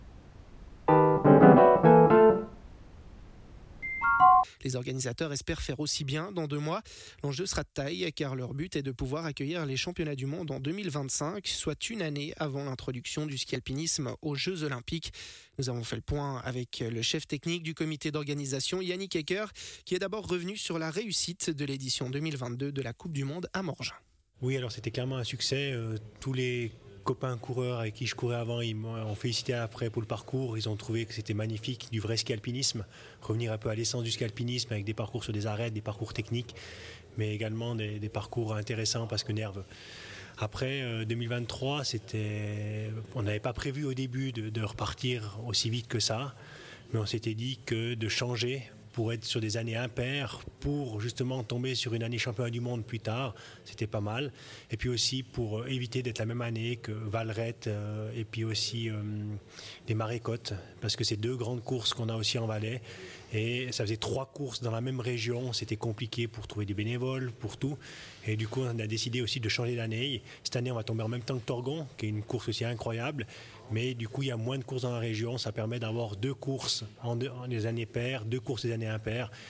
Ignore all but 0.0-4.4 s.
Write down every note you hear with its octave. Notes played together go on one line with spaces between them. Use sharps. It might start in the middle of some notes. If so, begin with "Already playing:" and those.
D#3 G4 B4 A5
D3 G3 G#3 C4 C#4
C#3 E3 G3 G#3 B3 C4
F#4 B4 C#5 D5 E5 G5
E3 A#3 A4 G#5
A3 F4 A4 E5 F5
C7
A#5 C#6 F6
F#5 C6 C#6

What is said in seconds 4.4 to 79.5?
les organisateurs espèrent faire aussi bien dans deux mois. L'enjeu sera de taille car leur but est de pouvoir accueillir les championnats du monde en 2025, soit une année avant l'introduction du ski alpinisme aux Jeux Olympiques. Nous avons fait le point avec le chef technique du comité d'organisation, Yannick Ecker, qui est d'abord revenu sur la réussite de l'édition 2022 de la Coupe du Monde à Morgin. Oui, alors c'était clairement un succès. Euh, tous les copains coureurs avec qui je courais avant, ils m'ont félicité après pour le parcours. Ils ont trouvé que c'était magnifique, du vrai ski alpinisme. Revenir un peu à l'essence du ski alpinisme avec des parcours sur des arêtes, des parcours techniques, mais également des, parcours intéressants parce que nerveux. Après euh, 2023, c'était, on n'avait pas prévu au début de repartir aussi vite que ça, mais on s'était dit que de changer pour être sur des années impaires, pour justement tomber sur une année championnat du monde plus tard, c'était pas mal. Et puis aussi pour euh, éviter d'être la même année que Valrette euh, et puis aussi euh, des Marécottes, parce que c'est deux grandes courses qu'on a aussi en Valais. Et ça faisait trois courses dans la même région, c'était compliqué pour trouver des bénévoles, pour tout. Et du coup, on a décidé aussi de changer d'année. Cette année, on va tomber en même temps que Torgon, qui est une course aussi incroyable. Mais du coup, il y a moins de courses dans la région. Ça permet d'avoir deux courses en des années paires, deux courses des années impaires.